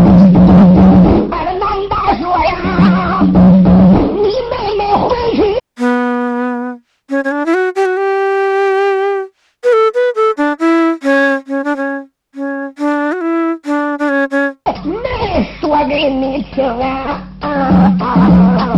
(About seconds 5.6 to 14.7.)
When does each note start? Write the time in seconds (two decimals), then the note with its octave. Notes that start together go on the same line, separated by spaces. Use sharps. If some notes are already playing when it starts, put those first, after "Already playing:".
5.78 B3
7.10 C#4
7.24 C#4
7.31 D4
7.46 E4
7.54 F#4
7.75 G4
7.85 F#4
7.97 G4
9.64 B4
9.73 A4
9.94 B4
10.15 A4
10.37 D4
10.59 E4
11.03 C#4
11.47 C#4
11.64 D4
11.76 C#4
12.35 C#4
12.78 D4
13.12 F#4
13.21 E4
13.65 D4
13.99 D4
14.09 C#4
14.31 C#4